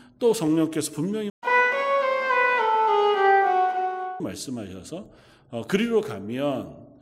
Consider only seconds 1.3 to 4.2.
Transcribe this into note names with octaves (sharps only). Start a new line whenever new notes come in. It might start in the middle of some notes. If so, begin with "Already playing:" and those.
B4
C#5
C5
B4
A4
G#4
G4
F#4
F#4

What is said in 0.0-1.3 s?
또 성령께서 분명히